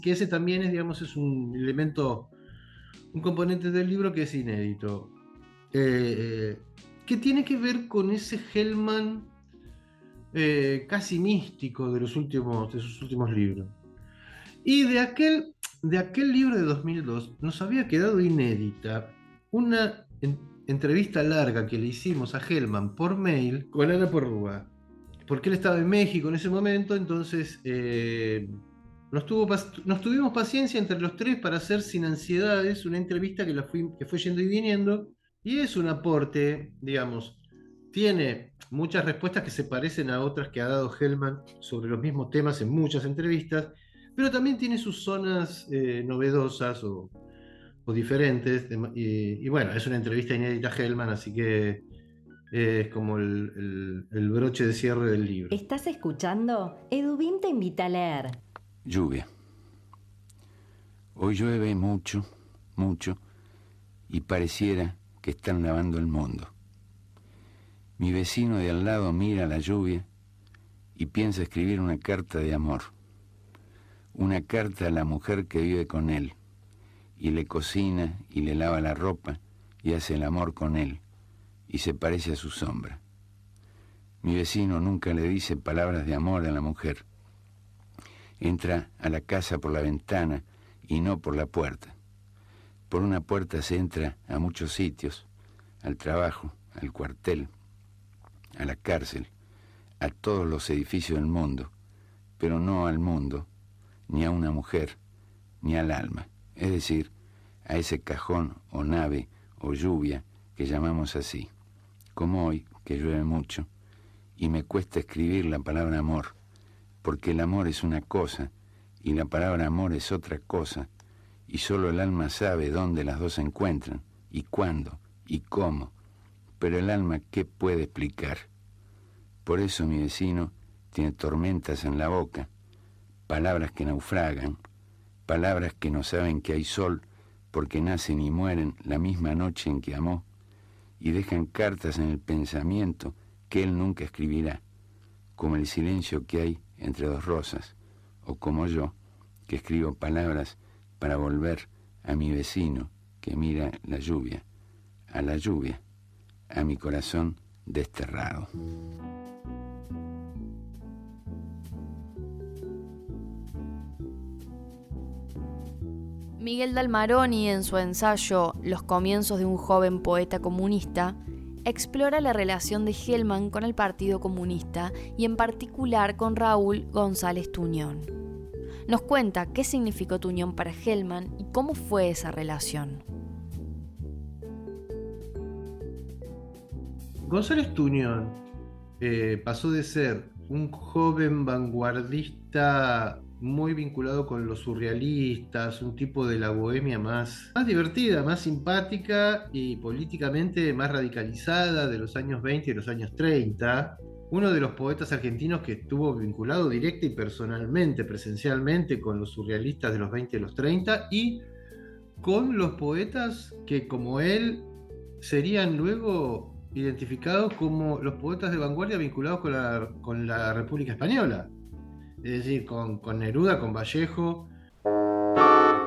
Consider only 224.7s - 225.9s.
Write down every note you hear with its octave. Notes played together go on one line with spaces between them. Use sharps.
G#2
C#4 F#4 A4 D6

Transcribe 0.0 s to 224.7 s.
que ese también es, digamos, es un elemento, un componente del libro que es inédito. Eh, que tiene que ver con ese Hellman eh, casi místico de, los últimos, de sus últimos libros. Y de aquel, de aquel libro de 2002 nos había quedado inédita una entrevista larga que le hicimos a Hellman por mail con Ana Porrúa porque él estaba en México en ese momento, entonces eh, nos, tuvimos paciencia entre los tres para hacer sin ansiedades una entrevista que, la fui, que fue yendo y viniendo, y es un aporte, digamos, tiene muchas respuestas que se parecen a otras que ha dado Hellman sobre los mismos temas en muchas entrevistas, pero también tiene sus zonas eh, novedosas o, diferentes, y, bueno, es una entrevista inédita a Hellman, así que es como el, broche de cierre del libro. ¿Estás escuchando? Edubín te invita a leer. Lluvia. Hoy llueve mucho, mucho, y pareciera que están lavando el mundo. Mi vecino de al lado mira la lluvia y piensa escribir una carta de amor. Una carta a la mujer que vive con él, y le cocina y le lava la ropa y hace el amor con él y se parece a su sombra. Mi vecino nunca le dice palabras de amor a la mujer. Entra a la casa por la ventana y no por la puerta. Por una puerta se entra a muchos sitios, al trabajo, al cuartel, a la cárcel, a todos los edificios del mundo, pero no al mundo, ni a una mujer, ni al alma, es decir, a ese cajón o nave o lluvia que llamamos así como hoy, que llueve mucho, y me cuesta escribir la palabra amor, porque el amor es una cosa y la palabra amor es otra cosa, y solo el alma sabe dónde las dos se encuentran, y cuándo, y cómo, pero el alma qué puede explicar. Por eso mi vecino tiene tormentas en la boca, palabras que naufragan, palabras que no saben que hay sol porque nacen y mueren la misma noche en que amó, y dejan cartas en el pensamiento que él nunca escribirá, como el silencio que hay entre dos rosas, o como yo, que escribo palabras para volver a mi vecino que mira la lluvia, a la lluvia, a mi corazón desterrado. Miguel Dalmaroni, en su ensayo Los comienzos de un joven poeta comunista, explora la relación de Hellman con el Partido Comunista y en particular con Raúl González Tuñón. Nos cuenta qué significó Tuñón para Hellman y cómo fue esa relación. González Tuñón eh, pasó de ser un joven vanguardista muy vinculado con los surrealistas, un tipo de la bohemia más, más divertida, más simpática y políticamente más radicalizada de los años 20 y los años 30. Uno de los poetas argentinos que estuvo vinculado directa y personalmente, presencialmente con los surrealistas de los 20 y los 30 y con los poetas que como él serían luego identificados como los poetas de vanguardia vinculados con la, con la República Española es decir, con, Neruda, con Vallejo,